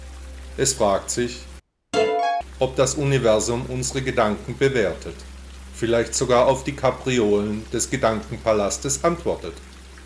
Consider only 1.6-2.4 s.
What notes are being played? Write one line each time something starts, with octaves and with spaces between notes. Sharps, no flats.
C#4 A4 B4 F5
G#5 C#6